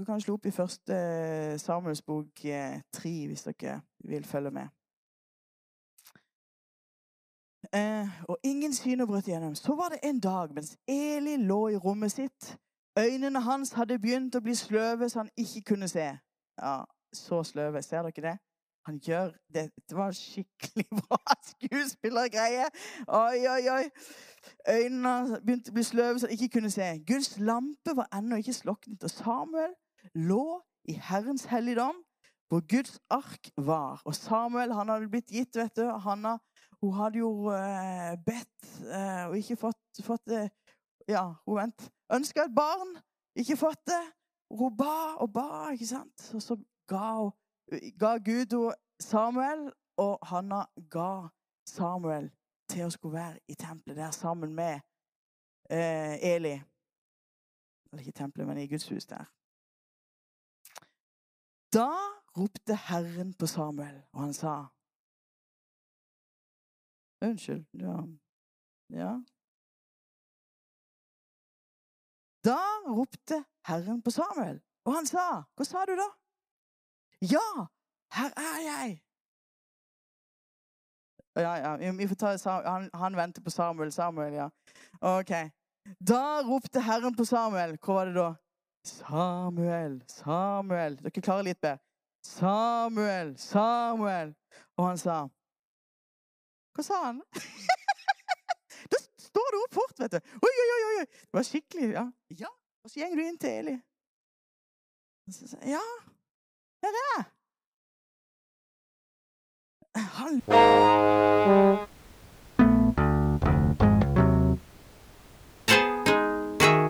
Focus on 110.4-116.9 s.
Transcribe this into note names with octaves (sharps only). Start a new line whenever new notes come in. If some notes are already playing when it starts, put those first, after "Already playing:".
G#2 A#3 A#5
G#3
G3
A#1 A3 B3
D2
F1 D2
G#1 F2 G#2 G#3
C#2
D#2 C3 F#3
B3 G#4 C5 F#5 A5 A#5
G#3 D#4
D#3 F#4 G#4 E5